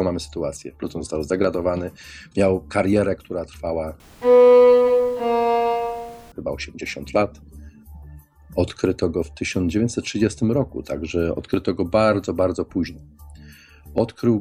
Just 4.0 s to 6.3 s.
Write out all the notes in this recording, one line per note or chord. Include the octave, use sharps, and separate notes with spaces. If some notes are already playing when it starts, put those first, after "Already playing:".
B3
A#3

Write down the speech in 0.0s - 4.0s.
mamy sytuację. Pluton został zdegradowany, miał karierę, która trwała